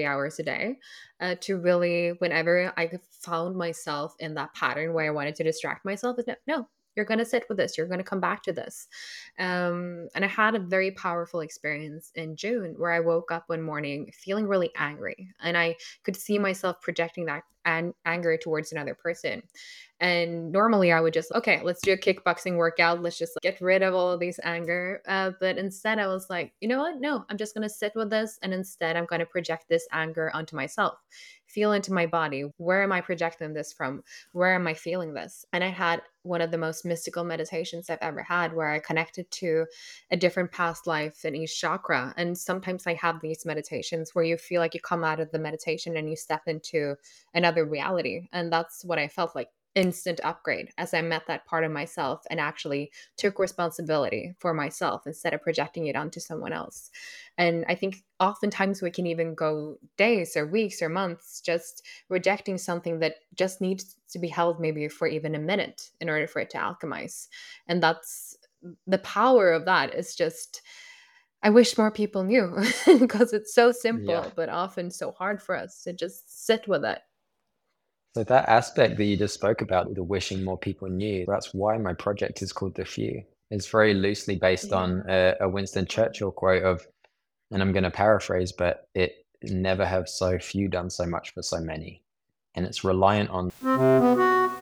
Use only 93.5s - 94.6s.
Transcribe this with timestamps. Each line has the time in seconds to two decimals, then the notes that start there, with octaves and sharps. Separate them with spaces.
93.64 C4
93.76 C3
93.99 B3
94.17 F#4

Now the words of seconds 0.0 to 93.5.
hours a day uh, to really whenever i found myself in that pattern where i wanted to distract myself no, no you're going to sit with this you're going to come back to this um, and i had a very powerful experience in june where i woke up one morning feeling really angry and i could see myself projecting that an- anger towards another person and normally I would just, okay, let's do a kickboxing workout. Let's just get rid of all of these anger. Uh, but instead, I was like, you know what? No, I'm just going to sit with this. And instead, I'm going to project this anger onto myself, feel into my body. Where am I projecting this from? Where am I feeling this? And I had one of the most mystical meditations I've ever had where I connected to a different past life in each chakra. And sometimes I have these meditations where you feel like you come out of the meditation and you step into another reality. And that's what I felt like instant upgrade as I met that part of myself and actually took responsibility for myself instead of projecting it onto someone else. And I think oftentimes we can even go days or weeks or months just rejecting something that just needs to be held maybe for even a minute in order for it to alchemize. And that's the power of that is just. I wish more people knew because it's so simple, yeah. but often so hard for us to just sit with it so that aspect that you just spoke about, the wishing more people knew, that's why my project is called The Few. It's very loosely based yeah. on a, a, Winston Churchill quote of, and I'm going to paraphrase, but it never have so few done so much for so many. And it's reliant on